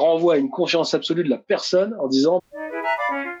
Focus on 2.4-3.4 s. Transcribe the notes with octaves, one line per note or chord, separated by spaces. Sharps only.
D#4 D5
E4 G#4 B4
E5 G#5 A#5 F#6
D5 F5 B5 D6
C#4
F4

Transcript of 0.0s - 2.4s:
renvoie à une confiance absolue de la personne en disant,